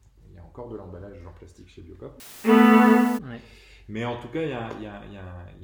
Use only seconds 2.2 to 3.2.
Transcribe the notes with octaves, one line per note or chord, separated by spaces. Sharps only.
A3 B3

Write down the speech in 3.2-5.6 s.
Ouais. Mais en tout cas, il y, a, il y a- il y a un- il